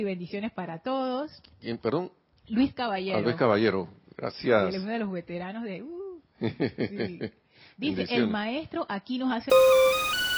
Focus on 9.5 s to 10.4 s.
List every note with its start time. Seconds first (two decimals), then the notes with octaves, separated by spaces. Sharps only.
9.51 C5 D#6
9.72 D6
9.92 D#6
10.13 F#6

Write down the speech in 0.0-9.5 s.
bendiciones para todos. ¿Quién, perdón? Luis Caballero. Ah, Luis Caballero, gracias. Él es uno de los veteranos de... uh, sí. Dice, el maestro aquí nos hace